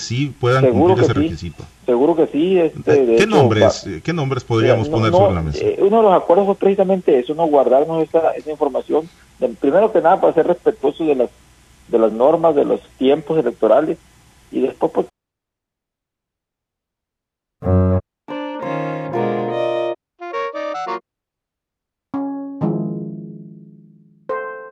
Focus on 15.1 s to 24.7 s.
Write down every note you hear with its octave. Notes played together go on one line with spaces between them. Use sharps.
F#2
D4 C5 A#5
D#3 C#4 F4 C5
B2 D3 G#3 F4 A#4 D6
D5 D#5
F4
A#4 C#5
D#4 D5
F#5 E6
F#3 A#3 F4
C#4
D#3 F3 G#3 E4
A4 C5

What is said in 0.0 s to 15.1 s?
sí puedan cumplir ese requisito seguro que sí este, ¿Qué, nombres, ¿qué nombres podríamos poner sobre la mesa? Eh, uno de los acuerdos fue precisamente eso no guardarnos esa, esa información primero que nada para ser respetuosos de las de las normas de los tiempos electorales y después pues,